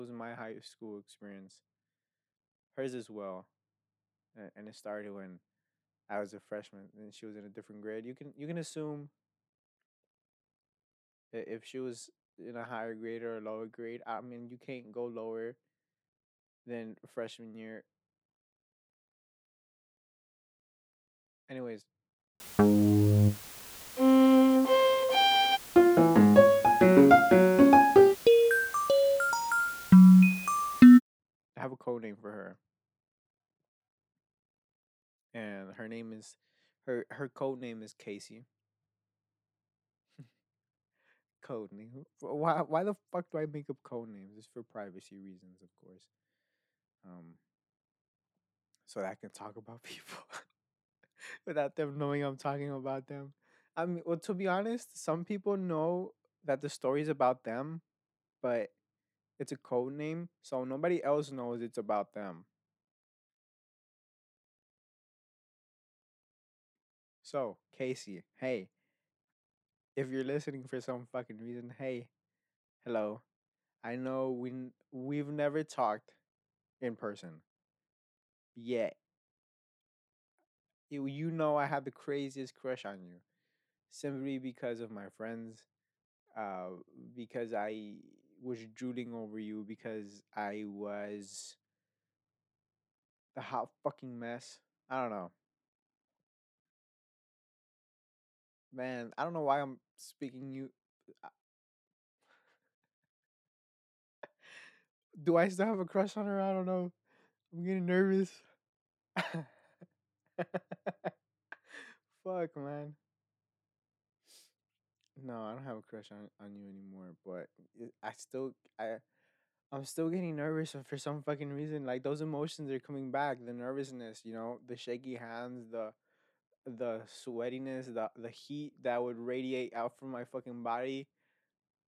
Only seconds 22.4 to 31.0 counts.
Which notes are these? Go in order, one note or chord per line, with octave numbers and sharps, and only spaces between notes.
G#2
C4
C5
G5
F4
E3
G#2
C#5
G#5
F#3
C#3
F5
F#3
C#4
G#5
G4
A#4
G6
D6
C#5
F6
A#5
F6
F#3
D#7
D6
B3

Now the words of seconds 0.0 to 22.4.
was my high school experience. Hers as well and it started when i was a freshman and she was in a different grade. You can you can assume if she was in a higher grade or a lower grade i mean you can't go lower than freshman year anyways